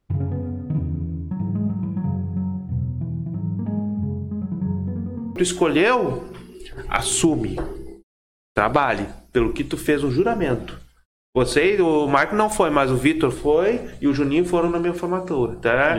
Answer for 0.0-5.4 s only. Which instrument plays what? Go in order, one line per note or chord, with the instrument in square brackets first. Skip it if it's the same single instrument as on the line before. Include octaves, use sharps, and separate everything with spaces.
[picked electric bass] F#2 E3
C#3
C#4
B3
D#3
E2 C#3 E3
F#3
G#2 E3
G#3
F#3
E3
F#3
F#2 C#3
F#3
E2 B2
E3
E3
G#2 F#3
A#3
G#3
F#2 C#3
G#3
F#3
E3
F#2 C#3 F#3
B3
A#3
B3
A#3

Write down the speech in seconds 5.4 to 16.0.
Tu escolheu, assume. Trabalhe pelo que tu fez um juramento. Você, o Marco não foi, mas o Vitor foi e o Juninho foram na minha formatura, tá?